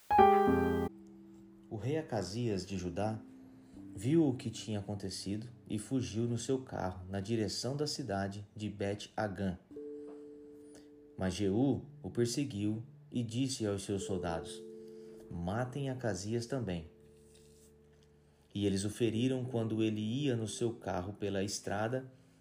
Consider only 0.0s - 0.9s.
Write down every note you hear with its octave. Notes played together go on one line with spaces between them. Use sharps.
G#5
G#3 G4 G5
F2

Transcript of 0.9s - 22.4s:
O rei Acasias de Judá viu o que tinha acontecido e fugiu no seu carro na direção da cidade de Bet-Agã. Mas Jeú o perseguiu e disse aos seus soldados: Matem Acasias também e eles o feriram quando ele ia no seu carro pela estrada